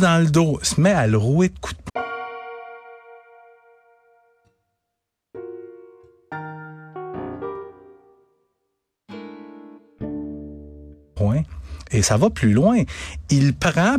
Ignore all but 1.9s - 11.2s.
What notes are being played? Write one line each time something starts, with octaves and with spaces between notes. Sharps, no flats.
A#4 F5 F#5 C#6 F6
F4 F#4 A#4
D#3 G5 A#5 F6 A6
F#4
A#1 F2
G4 A#4 B5 D6
G#3 A3 D4 E4 A#4
D2 D3 A3 D4